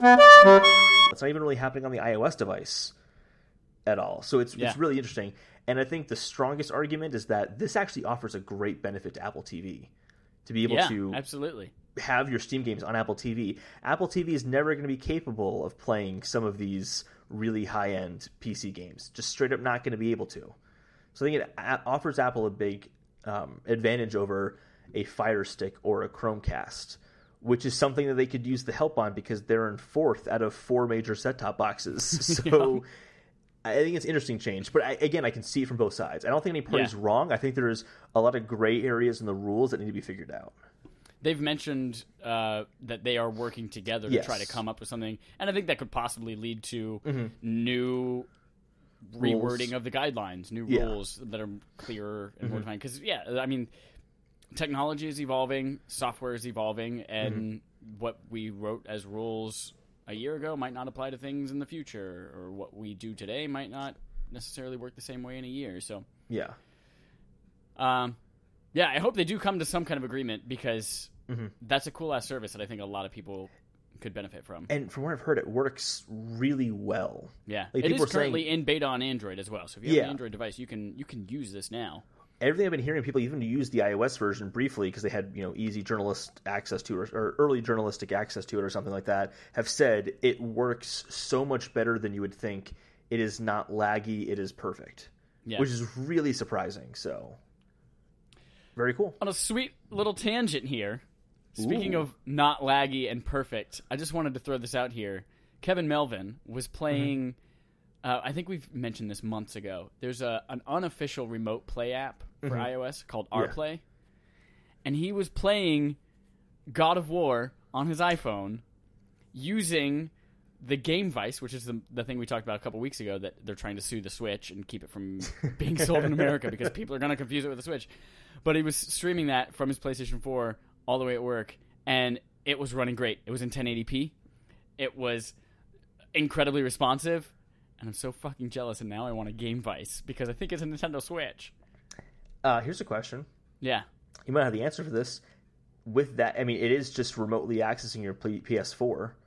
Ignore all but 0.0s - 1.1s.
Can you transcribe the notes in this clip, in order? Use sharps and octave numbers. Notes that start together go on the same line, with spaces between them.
B3
D5
G3
C#6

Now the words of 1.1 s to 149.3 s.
It's not even really happening on the iOS device at all. So it's Yeah. it's really interesting. And I think the strongest argument is that this actually offers a great benefit to Apple TV to be able Yeah. to Absolutely. have your Steam games on Apple TV. Apple TV is never going to be capable of playing some of these really high end PC games. Just straight up not going to be able to. So I think it offers Apple a big um, advantage over a Fire Stick or a Chromecast, which is something that they could use the help on because they're in fourth out of four major set top boxes. So. I think it's an interesting change, but I, again, I can see it from both sides. I don't think any party's Yeah. wrong. I think there's a lot of gray areas in the rules that need to be figured out. They've mentioned uh, that they are working together Yes. to try to come up with something, and I think that could possibly lead to Mm-hmm. new rewording of the guidelines, new Yeah. Mm-hmm. rules that are clearer and more defined. Because yeah, I mean, technology is evolving, software is evolving, and Mm-hmm. what we wrote as rules a year ago might not apply to things in the future, or what we do today might not necessarily work the same way in a year. So. Yeah. Um, yeah, I hope they do come to some kind of agreement because Mm-hmm. that's a cool ass service that I think a lot of people could benefit from. and from what I've heard, it works really well. yeah, like, it is are saying- currently in beta on Android as well. So if you have Yeah. an Android device, you can you can use this now. Everything I've been hearing, people even use the iOS version briefly because they had you know easy journalist access to it or, or early journalistic access to it or something like that. Have said it works so much better than you would think. It is not laggy. It is perfect, Yeah. which is really surprising. So very cool. On a sweet little tangent here, speaking Ooh. of not laggy and perfect, I just wanted to throw this out here. Kevin Melvin was playing. Uh, I think we've mentioned this months ago. There's a an unofficial remote play app for mm-hmm. iOS called Yeah. RPlay, and he was playing God of War on his iPhone using the Gamevice, which is the, the thing we talked about a couple weeks ago that they're trying to sue the Switch and keep it from being sold in America because people are going to confuse it with the Switch. But he was streaming that from his PlayStation 4 all the way at work, and it was running great. It was in 1080p. It was incredibly responsive, and I'm so fucking jealous. And now I want a Gamevice because I think it's a Nintendo Switch. Uh, here's a question. Yeah, You might have the answer for this. With that, I mean, it is just remotely accessing your PS4.